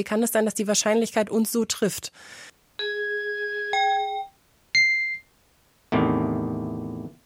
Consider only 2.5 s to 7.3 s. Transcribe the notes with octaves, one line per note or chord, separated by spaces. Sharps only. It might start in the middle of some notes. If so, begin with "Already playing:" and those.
G#4 G#6
G5
C7
E2 A2 C3 D#3